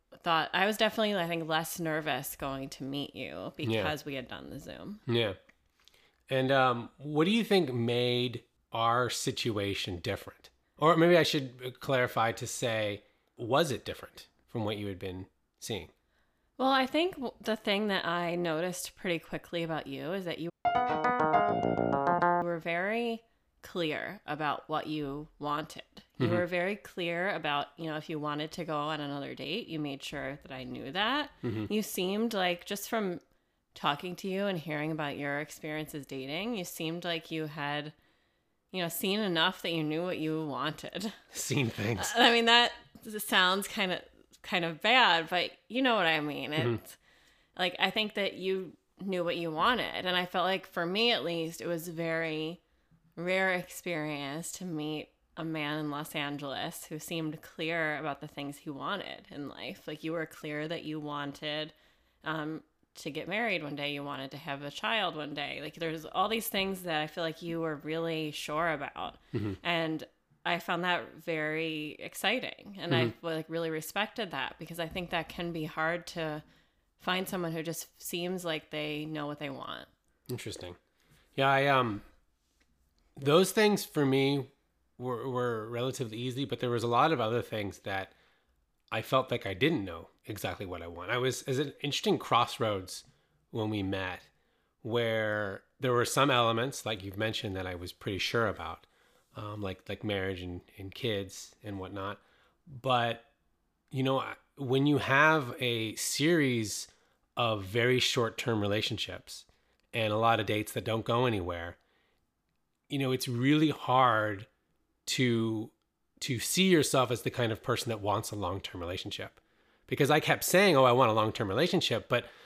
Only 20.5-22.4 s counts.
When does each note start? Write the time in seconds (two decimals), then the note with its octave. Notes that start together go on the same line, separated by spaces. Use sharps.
20.65 F5
20.75 B3 F#5
20.90 D#3
21.04 B3
21.20 D#3
21.33 G#3 F5
21.49 A#1
21.63 A#1
21.77 A#1
21.93 C#3
22.07 F3
22.22 F3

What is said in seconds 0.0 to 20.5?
thought I was definitely, I think, less nervous going to meet you because we had done the Zoom. Yeah. And um, what do you think made our situation different? Or maybe I should clarify to say, was it different from what you had been seeing? Well, I think the thing that I noticed pretty quickly about you is that you